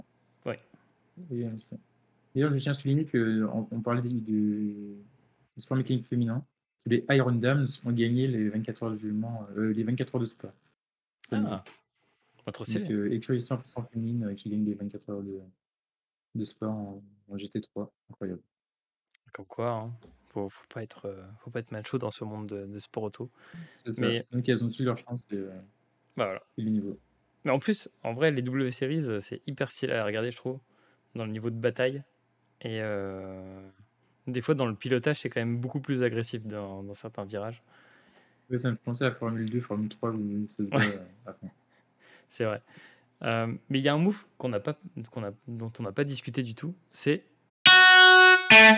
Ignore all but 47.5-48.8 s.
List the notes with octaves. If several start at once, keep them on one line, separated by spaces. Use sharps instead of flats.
F#4
A3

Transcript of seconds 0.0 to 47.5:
Ouais. Je tiens à souligner qu'on on parlait du, du, du sport mécanique féminin. que Les Iron Dames ont gagné les 24 heures de jugement, euh, les 24 heures de sport. samedi. Ah, pas trop Donc, stylé. euh, écurie 100% féminine euh, qui gagne les 24 heures de, de sport en, en GT3. Incroyable. Comme quoi, hein. faut, faut, pas être, euh, faut pas être macho dans ce monde de, de sport auto. C'est ça. Mais- Donc, elles ont eu leur chance et, euh, Bah, voilà. et le niveau. Mais en plus, en vrai, les W Series, euh, c'est hyper stylé à regarder, je trouve, dans le niveau de bataille. Et euh, des fois, dans le pilotage, c'est quand même beaucoup plus agressif dans, dans certains virages. Ouais, ça me fait penser à Formule 2, Formule 3 où ça se bat Ouais. à fond. C'est vrai. Euh, mais il y a un move qu'on n'a pas, qu'on a, dont on n'a pas discuté du tout. C'est